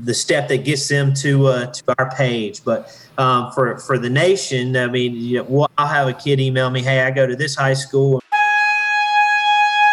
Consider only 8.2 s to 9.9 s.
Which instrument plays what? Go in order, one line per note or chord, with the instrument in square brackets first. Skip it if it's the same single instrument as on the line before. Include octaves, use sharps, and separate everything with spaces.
[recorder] G#5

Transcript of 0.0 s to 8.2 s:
the step that gets them to uh, to our page. But um, for for the nation, I mean, you know, I'll have a kid email me, "Hey, I go to this high school